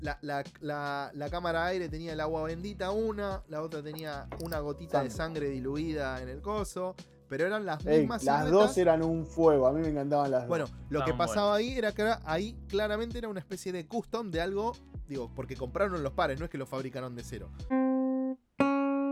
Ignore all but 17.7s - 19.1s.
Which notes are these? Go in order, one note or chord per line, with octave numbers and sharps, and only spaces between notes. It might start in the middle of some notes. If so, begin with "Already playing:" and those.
Already playing: C4
C#4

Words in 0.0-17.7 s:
la, la, la, la cámara aire tenía el agua bendita una, la otra tenía una gotita de Sangre. diluida en el coso, pero eran las Ey, mismas las siluetas. dos eran un fuego, a mí me encantaban las dos. Bueno, lo que pasaba ahí era que era- ahí claramente era una especie de custom de algo, digo, porque compraron los pares, no es que los fabricaron de cero.